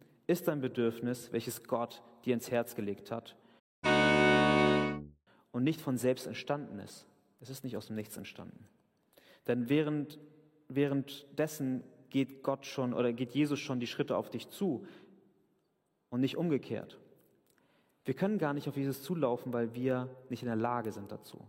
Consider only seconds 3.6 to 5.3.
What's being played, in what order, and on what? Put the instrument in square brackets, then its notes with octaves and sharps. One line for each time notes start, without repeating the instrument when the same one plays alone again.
[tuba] D2 [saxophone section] B3 D#4 F#4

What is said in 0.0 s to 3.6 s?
ist ein Bedürfnis, welches Gott dir ins Herz gelegt hat